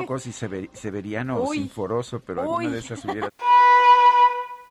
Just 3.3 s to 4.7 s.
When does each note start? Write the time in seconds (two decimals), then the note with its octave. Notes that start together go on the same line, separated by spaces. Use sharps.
3.44 B4